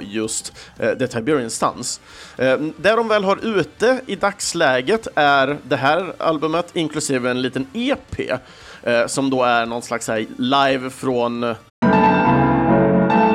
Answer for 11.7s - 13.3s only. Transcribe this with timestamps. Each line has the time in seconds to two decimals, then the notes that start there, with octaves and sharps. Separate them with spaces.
11.82 F#2 D3 G3 B3 B5
11.93 A5
12.03 A5
12.14 A5
12.24 D2 C#3 E3 B3 B5
12.67 F#2 C#3 F#3 A3
13.09 G2 E3 A3 A5